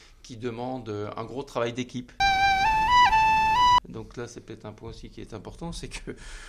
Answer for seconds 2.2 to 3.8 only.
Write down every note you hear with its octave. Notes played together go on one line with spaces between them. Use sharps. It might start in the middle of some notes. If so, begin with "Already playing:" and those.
Already playing: G5
A5
B5
G5
A5
B5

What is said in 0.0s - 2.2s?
qui demande un gros travail d'équipe.